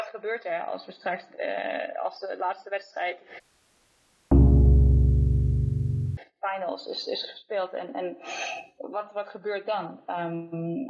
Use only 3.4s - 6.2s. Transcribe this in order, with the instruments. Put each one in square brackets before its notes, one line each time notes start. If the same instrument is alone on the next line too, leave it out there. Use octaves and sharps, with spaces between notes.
[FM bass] C2 [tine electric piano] F#2 A#2 C#3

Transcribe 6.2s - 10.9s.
finals is, is gespeeld en, en wat, wat gebeurt dan? Um,